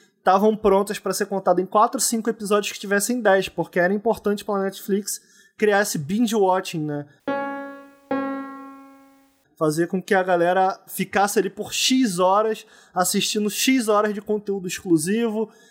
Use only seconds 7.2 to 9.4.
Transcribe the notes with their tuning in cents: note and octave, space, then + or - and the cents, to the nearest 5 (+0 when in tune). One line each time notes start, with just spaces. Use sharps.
C#4 +5
C#4 -30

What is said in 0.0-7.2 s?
estavam prontas para ser contadas em 4, 5 episódios que tivessem 10, porque era importante para a Netflix criar esse binge watching, né?